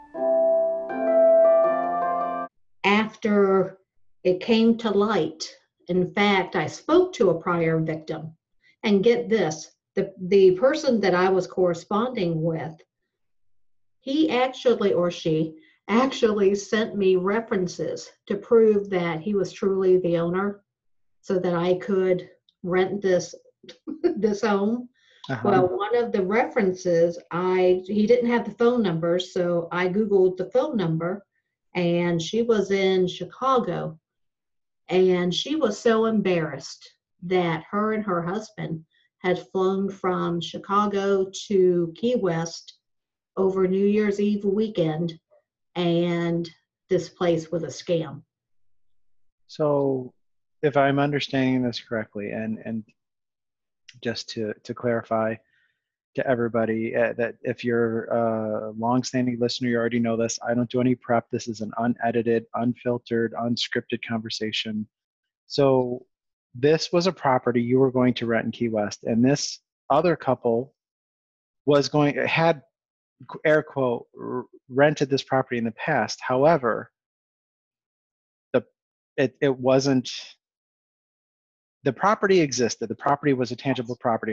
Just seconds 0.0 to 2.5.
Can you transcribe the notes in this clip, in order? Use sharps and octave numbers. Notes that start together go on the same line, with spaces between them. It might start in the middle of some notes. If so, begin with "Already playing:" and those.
Already playing: D4 A5
G3 C4 E4
A3 C4 F4 G5
E5
D5
F3 C4 F4 D5
D5
C5
D5